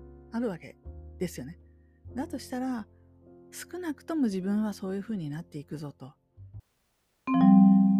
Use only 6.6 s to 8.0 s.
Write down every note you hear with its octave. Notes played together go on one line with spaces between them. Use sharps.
C4
F3
G3